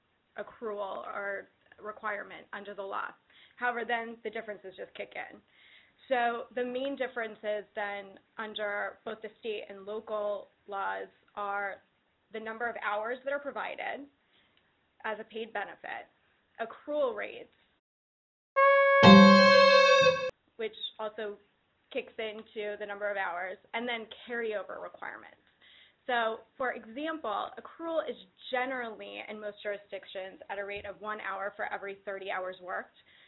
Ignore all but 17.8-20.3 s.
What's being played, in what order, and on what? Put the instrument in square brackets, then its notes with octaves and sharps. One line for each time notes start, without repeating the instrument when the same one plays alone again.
[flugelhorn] C#5
[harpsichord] F3 G3 [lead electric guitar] C5